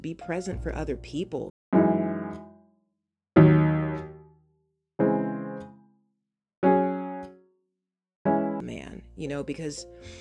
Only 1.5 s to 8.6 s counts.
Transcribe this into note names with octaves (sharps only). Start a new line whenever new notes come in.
F#2 E3 G#3 D#4
D#2 D#3 F#3
C#3 E3 G#3 C4
F#3 C#4 G#4
E3 G#3 C#4 E4